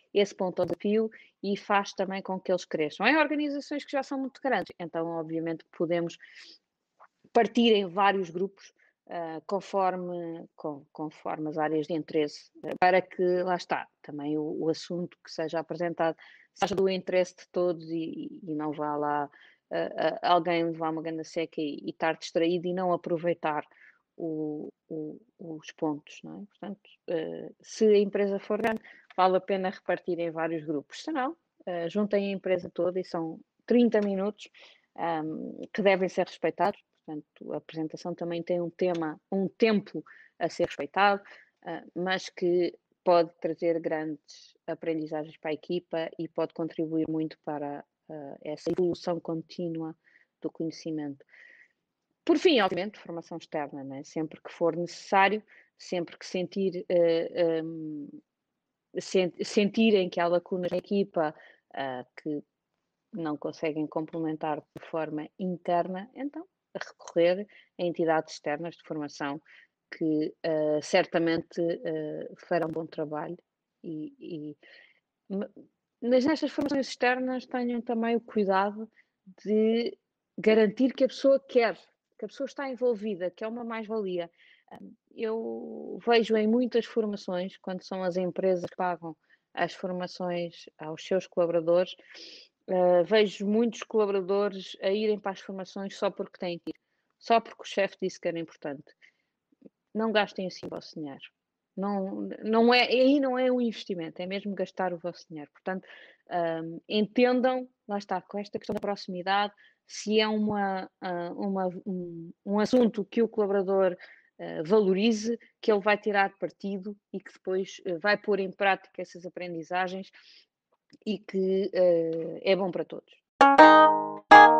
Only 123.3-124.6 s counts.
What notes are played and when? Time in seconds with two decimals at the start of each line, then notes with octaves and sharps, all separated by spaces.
123.41 C#4
123.58 D#3 G#3 D#4
124.31 D#3 A#3 G#4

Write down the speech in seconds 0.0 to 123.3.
esse ponto ao desafio e faz também com que eles cresçam. Em organizações que já são muito grandes, então, obviamente, podemos partir em vários grupos uh, conforme, com, conforme as áreas de interesse, para que, lá está, também o, o assunto que seja apresentado seja do interesse de todos e, e não vá lá uh, alguém levar uma ganda seca e, e estar distraído e não aproveitar o, o, os pontos, não é? Portanto, se a empresa for grande, vale a pena repartir em vários grupos. Se não, juntem a empresa toda e são 30 minutos um, que devem ser respeitados. Portanto, a apresentação também tem um tema, um tempo a ser respeitado, uh, mas que pode trazer grandes aprendizagens para a equipa e pode contribuir muito para essa evolução contínua do conhecimento. Por fim, obviamente, formação externa, né? sempre que for necessário, sempre que sentir, uh, eh, um, sent, sentirem que há lacunas na equipa uh, que não conseguem complementar de forma interna, então recorrer a entidades externas de formação que uh, certamente farão bom trabalho e, e mas nestas formações externas tenham também o cuidado de garantir que a pessoa quer que a pessoa está envolvida, que é uma mais-valia. Eu vejo em muitas formações, quando são as empresas que pagam as formações aos seus colaboradores, uh, vejo muitos colaboradores a irem para as formações só porque têm que ir, só porque o chefe disse que era importante. Não gastem assim o vosso dinheiro. Não, não é, aí não é um investimento, é mesmo gastar o vosso dinheiro. Portanto, um, entendam, lá está, com esta questão da proximidade, se é uma, ah, uma, um, um assunto que o colaborador uh, valorize, que ele vai tirar partido e que depois vai pôr em prática essas aprendizagens e que uh, é bom para todos,